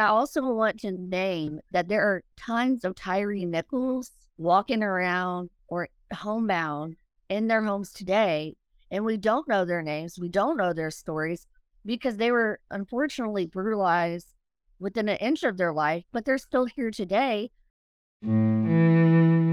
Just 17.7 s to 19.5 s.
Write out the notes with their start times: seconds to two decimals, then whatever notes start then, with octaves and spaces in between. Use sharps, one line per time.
18.24 A2
18.66 E3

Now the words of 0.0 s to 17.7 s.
I also want to name that there are tons of Tyre Nichols walking around or homebound in their homes today, and we don't know their names, we don't know their stories because they were unfortunately brutalized within an inch of their life, but they're still here today